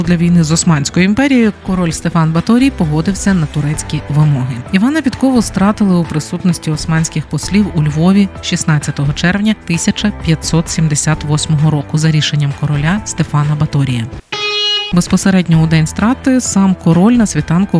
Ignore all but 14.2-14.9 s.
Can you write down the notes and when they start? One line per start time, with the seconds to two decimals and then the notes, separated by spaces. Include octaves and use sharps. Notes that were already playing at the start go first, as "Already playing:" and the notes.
14.33 G#4